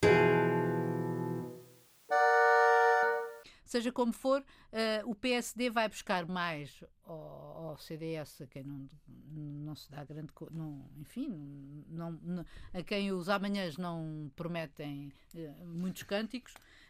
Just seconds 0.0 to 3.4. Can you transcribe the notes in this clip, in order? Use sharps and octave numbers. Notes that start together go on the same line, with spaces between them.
B2 E3 F3 F#4 G#4
A#4 D5 F#5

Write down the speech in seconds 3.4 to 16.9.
Seja como for, uh, o PSD vai buscar mais ao, ao, CDS, a quem não, não se dá grande. Não, enfim, não, não, a quem os amanhãs não prometem uh, muitos cânticos.